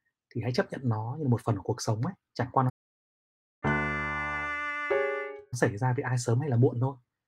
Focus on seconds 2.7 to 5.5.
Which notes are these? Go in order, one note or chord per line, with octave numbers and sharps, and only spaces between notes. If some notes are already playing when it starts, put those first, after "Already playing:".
D2 D4 F#6
G4 G#4 C#5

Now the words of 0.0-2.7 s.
Thì hãy chấp nhận nó như một phần của cuộc sống ấy, chẳng qua nó